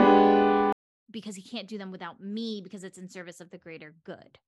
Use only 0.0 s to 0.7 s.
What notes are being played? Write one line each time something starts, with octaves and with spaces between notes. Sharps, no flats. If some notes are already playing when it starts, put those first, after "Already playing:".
Already playing: G#3 B3 D4 G4